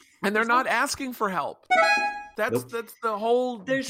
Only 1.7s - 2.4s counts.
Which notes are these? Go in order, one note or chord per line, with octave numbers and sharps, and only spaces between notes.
F#5
E5
G#5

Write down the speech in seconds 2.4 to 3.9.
That's nope. that's the whole There's...